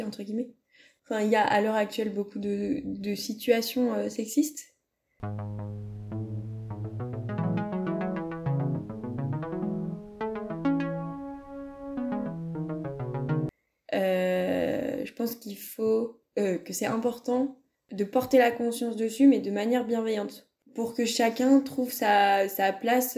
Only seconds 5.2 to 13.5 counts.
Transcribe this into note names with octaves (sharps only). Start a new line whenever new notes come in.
G#2
G#2
G#2
A2
G#2
A2
B2
A2
G#3
E3
F#3
G#3
F#3
E3
F#3
E3
E3
C#3
B2
G#2
A2
B2
C#3
D#3
E3
F#3
G#3
A3
G#3
E3
C#4
C#4
B3
G#3
E3
D#3
D#3
C#3
B2
C#3
D#3